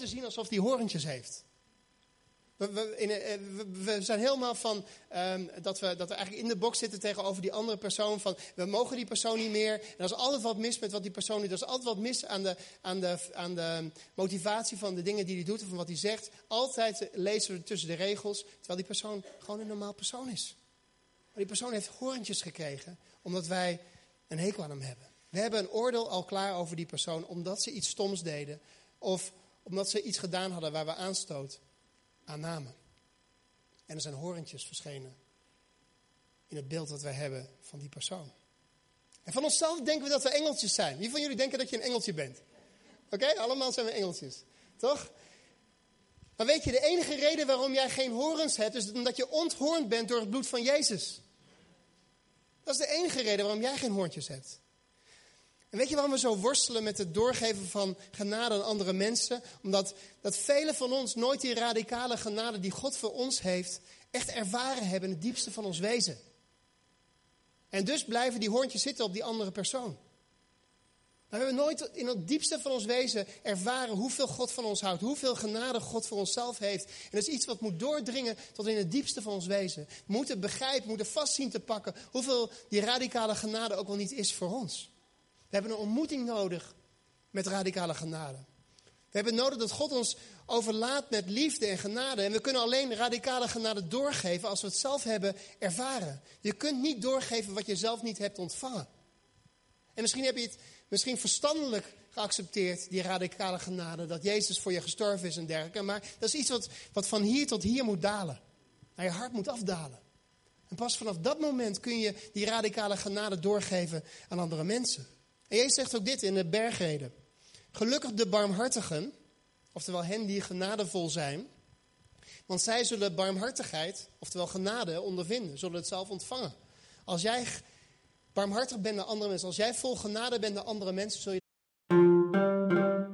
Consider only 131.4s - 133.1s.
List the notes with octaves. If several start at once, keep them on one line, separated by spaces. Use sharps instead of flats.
F3
G3
F3
G3